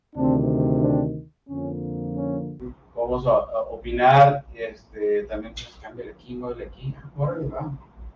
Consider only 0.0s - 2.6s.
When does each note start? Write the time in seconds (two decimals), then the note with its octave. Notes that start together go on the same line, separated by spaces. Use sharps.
0.15 D2 C3 D#3 C4 D4
0.83 C4 D4
1.49 F2 D3 F3 A#3 C#4
2.17 C#4